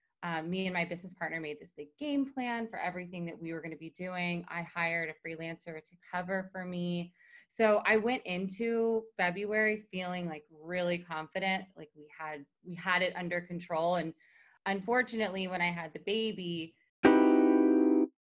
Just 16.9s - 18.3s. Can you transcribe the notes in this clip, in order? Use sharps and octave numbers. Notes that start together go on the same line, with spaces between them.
C4 D#4 E4 F#4 G4 B4